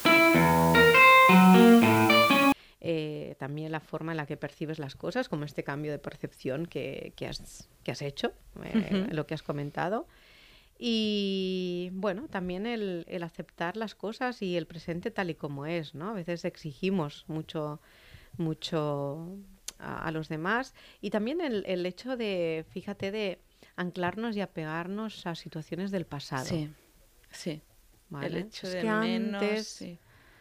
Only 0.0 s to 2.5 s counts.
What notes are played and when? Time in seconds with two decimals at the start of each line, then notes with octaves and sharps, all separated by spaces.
0.06 E4
0.34 E2
0.75 A#4
0.94 C5
1.29 F#3
1.54 A#3
1.83 A2
2.10 D5
2.30 C#4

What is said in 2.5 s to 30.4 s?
eh, también la forma en la que percibes las cosas, como este cambio de percepción que, que has, que has hecho, eh, Ujú. lo que has comentado. Y bueno, también el, el aceptar las cosas y el presente tal y como es, ¿no? A veces exigimos mucho, mucho a, a los demás. Y también el, el hecho de, fíjate, de anclarnos y apegarnos a situaciones del pasado. Sí, sí. ¿vale? El hecho Es de que menos. antes, sí.